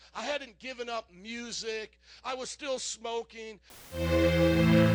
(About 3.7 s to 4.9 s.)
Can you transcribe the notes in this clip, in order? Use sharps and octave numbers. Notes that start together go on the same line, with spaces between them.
E2 E3 C5
A2 E3 C5